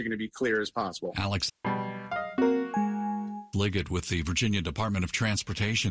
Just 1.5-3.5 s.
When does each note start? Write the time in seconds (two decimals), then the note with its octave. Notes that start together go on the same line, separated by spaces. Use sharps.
1.65 B2 G3
2.11 D#5 F5
2.38 A#3 C4 F#4 A#4
2.74 G#3 G#5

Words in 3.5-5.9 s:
Liggett with the Virginia Department of Transportation.